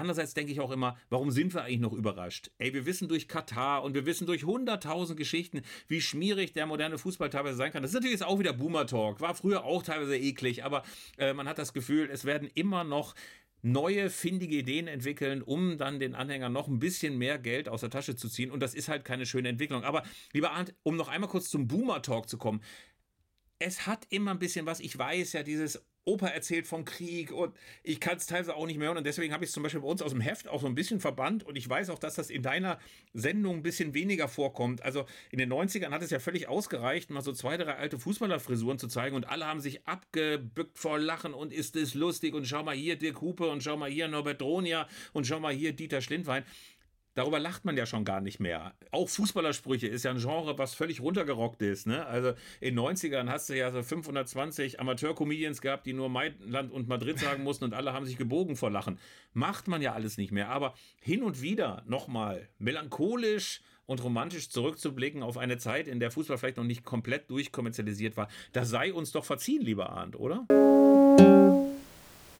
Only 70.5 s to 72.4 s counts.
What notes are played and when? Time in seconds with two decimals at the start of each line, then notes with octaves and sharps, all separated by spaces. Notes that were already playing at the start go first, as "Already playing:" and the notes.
Already playing: G#3 C#4
71.18 G3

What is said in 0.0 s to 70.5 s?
andererseits denke ich auch immer, warum sind wir eigentlich noch überrascht? Ey, wir wissen durch Katar und wir wissen durch hunderttausend Geschichten, wie schmierig der moderne Fußball teilweise sein kann. Das ist natürlich jetzt auch wieder Boomer-Talk, war früher auch teilweise eklig, aber äh, man hat das Gefühl, es werden immer noch neue, findige Ideen entwickeln, um dann den Anhängern noch ein bisschen mehr Geld aus der Tasche zu ziehen. Und das ist halt keine schöne Entwicklung. Aber lieber Arndt, um noch einmal kurz zum Boomer-Talk zu kommen es hat immer ein bisschen was. Ich weiß ja, dieses Opa erzählt vom Krieg und ich kann es teilweise auch nicht mehr hören und deswegen habe ich es zum Beispiel bei uns aus dem Heft auch so ein bisschen verbannt und ich weiß auch, dass das in deiner Sendung ein bisschen weniger vorkommt. Also in den 90ern hat es ja völlig ausgereicht, mal so zwei, drei alte Fußballerfrisuren zu zeigen und alle haben sich abgebückt vor Lachen und ist es lustig und schau mal hier Dirk Hupe und schau mal hier Norbert Dronia und schau mal hier Dieter Schlindwein. Darüber lacht man ja schon gar nicht mehr. Auch Fußballersprüche ist ja ein Genre, was völlig runtergerockt ist. Ne? Also in 90ern hast du ja so 520 Amateur-Comedians gehabt, die nur Mailand und Madrid sagen mussten und alle haben sich gebogen vor Lachen. Macht man ja alles nicht mehr. Aber hin und wieder nochmal melancholisch und romantisch zurückzublicken auf eine Zeit, in der Fußball vielleicht noch nicht komplett durchkommerzialisiert war. Das sei uns doch verziehen, lieber Arndt, oder?